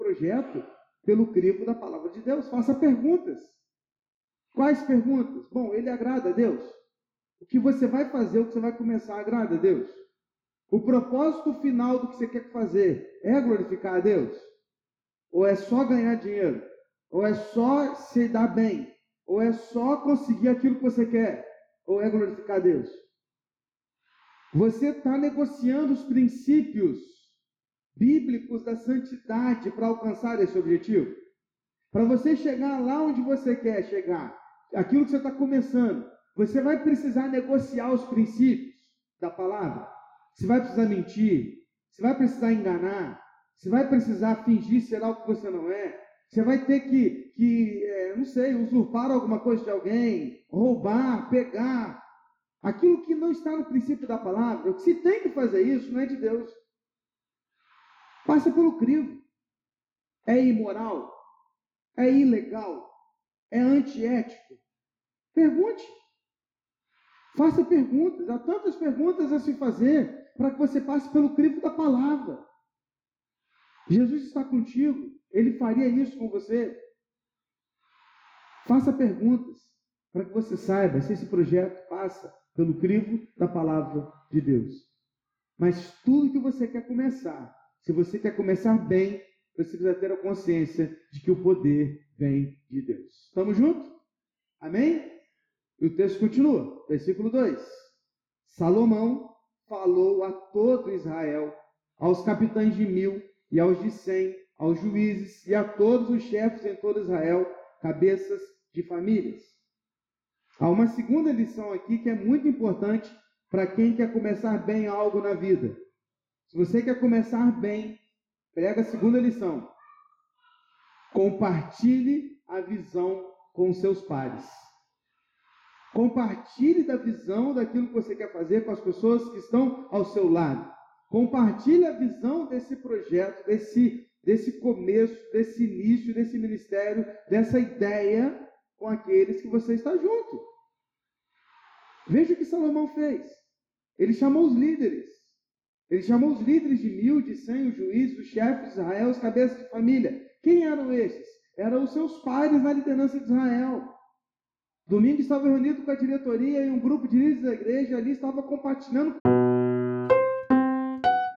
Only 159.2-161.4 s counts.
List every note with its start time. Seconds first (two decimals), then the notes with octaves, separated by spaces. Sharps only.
159.25 B2
160.10 C5
160.50 C4
161.04 F#5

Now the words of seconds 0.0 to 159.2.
projeto pelo crivo da palavra de Deus. Faça perguntas. Quais perguntas? Bom, ele agrada a Deus? O que você vai fazer, o que você vai começar, agrada a Deus? O propósito final do que você quer fazer é glorificar a Deus? Ou é só ganhar dinheiro? Ou é só se dar bem? Ou é só conseguir aquilo que você quer? Ou é glorificar Deus? Você está negociando os princípios bíblicos da santidade para alcançar esse objetivo? Para você chegar lá onde você quer chegar, aquilo que você está começando, você vai precisar negociar os princípios da palavra. Você vai precisar mentir, você vai precisar enganar, você vai precisar fingir ser algo que você não é, você vai ter que, que é, não sei, usurpar alguma coisa de alguém, roubar, pegar. Aquilo que não está no princípio da palavra, se tem que fazer isso, não é de Deus. Passa pelo crivo. É imoral? É ilegal? É antiético? Pergunte. Faça perguntas. Há tantas perguntas a se fazer para que você passe pelo crivo da palavra. Jesus está contigo, ele faria isso com você. Faça perguntas para que você saiba se esse projeto passa pelo crivo da palavra de Deus. Mas tudo que você quer começar, se você quer começar bem, você precisa ter a consciência de que o poder vem de Deus. Estamos juntos? Amém? E o texto continua, versículo 2. Salomão falou a todo Israel, aos capitães de mil e aos de cem, aos juízes e a todos os chefes em todo Israel, cabeças de famílias. Há uma segunda lição aqui que é muito importante para quem quer começar bem algo na vida. Se você quer começar bem, pega a segunda lição. Compartilhe a visão com seus pares. Compartilhe da visão daquilo que você quer fazer com as pessoas que estão ao seu lado. Compartilhe a visão desse projeto, desse, desse começo, desse início, desse ministério, dessa ideia com aqueles que você está junto. Veja o que Salomão fez. Ele chamou os líderes. Ele chamou os líderes de mil, de cem, os juízes, os chefes de Israel, os cabeças de família. Quem eram esses? Eram os seus pares na liderança de Israel. Domingo estava reunido com a diretoria e um grupo de líderes da igreja ali estava compartilhando